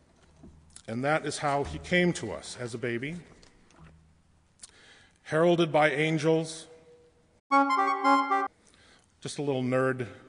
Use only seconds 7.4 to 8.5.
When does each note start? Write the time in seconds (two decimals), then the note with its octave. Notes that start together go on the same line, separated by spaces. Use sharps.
7.52 C#4 C#6
7.70 C6
7.78 G4
7.87 C#6
8.04 C#4 C6
8.30 G4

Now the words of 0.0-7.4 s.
And that is how He came to us as a baby, heralded by angels.